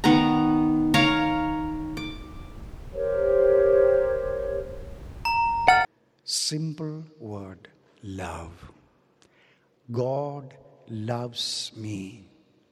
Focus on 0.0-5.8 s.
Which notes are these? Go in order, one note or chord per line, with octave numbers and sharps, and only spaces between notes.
D#3 B3 F#5 A#5
A#4 C#5 F5 A#5
D6
G4 A#4 C5 C#5
A#5
F#5 F6 A6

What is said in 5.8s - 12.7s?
simple word love. God loves me.